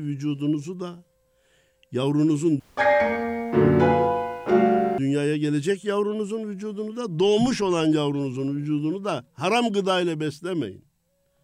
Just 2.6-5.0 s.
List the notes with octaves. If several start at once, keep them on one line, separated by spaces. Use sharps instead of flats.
D5 G#5 G6 G#6 A#6 C7
A#3 C#7
F#2 A#2 D3
B4 F5 G#5 B5
D2 G3 F#4 F5